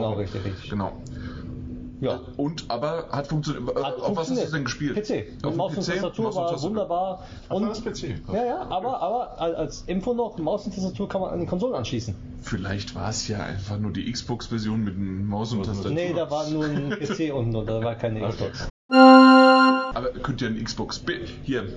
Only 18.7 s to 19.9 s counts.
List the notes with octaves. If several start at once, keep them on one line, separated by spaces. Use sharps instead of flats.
C4 F6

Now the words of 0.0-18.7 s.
Genau, richtig, richtig. Genau. Ja. Und aber hat funktioniert. Äh, Hat auf was hast du denn gespielt? PC. Auf Maus und? Tastatur Maus und war Tastatur. wunderbar. Und das PC? ja, ja, aber, aber als Info noch, Maus und Tastatur kann man an die Konsolen anschließen. Vielleicht war es ja einfach nur die Xbox-Version mit Maus und Tastatur. Nee, da war nur ein PC unten und da war keine Xbox.